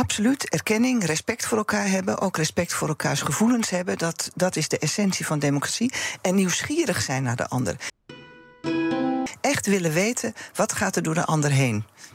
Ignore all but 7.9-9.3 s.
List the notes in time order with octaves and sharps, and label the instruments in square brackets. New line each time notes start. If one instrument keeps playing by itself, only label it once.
[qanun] B4
E4 B4 G#5
C4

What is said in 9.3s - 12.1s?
Echt willen weten, wat gaat er door de ander heen?